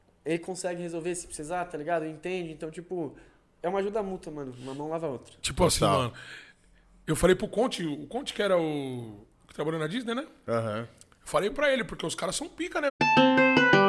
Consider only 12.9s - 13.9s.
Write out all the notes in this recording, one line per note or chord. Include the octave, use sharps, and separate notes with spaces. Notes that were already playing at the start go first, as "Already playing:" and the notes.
A5
C4
C5
B4
G3